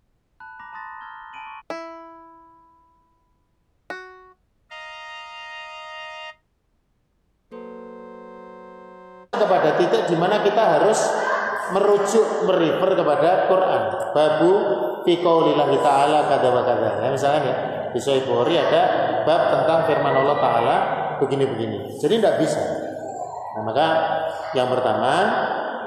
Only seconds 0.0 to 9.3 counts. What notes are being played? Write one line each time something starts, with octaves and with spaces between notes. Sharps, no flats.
A5 B5 F#6
A#5 B5 D6 A#6
A5 B5 C6 D#6 A6 A#6
A#5 E6 F6 G#6 G7
G#5 A5 B5 D7 D#7 F#7
C#6
E4
F#4
D#5 F5 A#5
F#3 A#3 A4 B4 C5